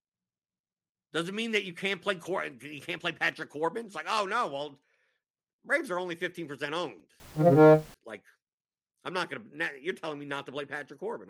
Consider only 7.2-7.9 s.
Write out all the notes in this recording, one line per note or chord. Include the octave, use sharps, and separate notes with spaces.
D#3
F3
C#3
D#3